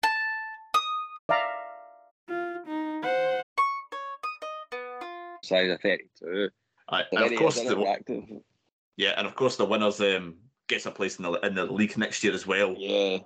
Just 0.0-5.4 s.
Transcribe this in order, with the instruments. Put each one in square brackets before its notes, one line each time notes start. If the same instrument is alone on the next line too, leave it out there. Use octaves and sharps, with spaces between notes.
[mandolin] A5
D#6
[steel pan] D5 E5 F5 A#5
[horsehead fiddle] F4
D#4
C5 F#5
[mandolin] C#6
C#5
D#6
D#5
B3
F4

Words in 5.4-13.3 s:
size of 32. Right, and of course, the, yeah, and of course the winners um, gets a place in the in the league next year as well. Yeah,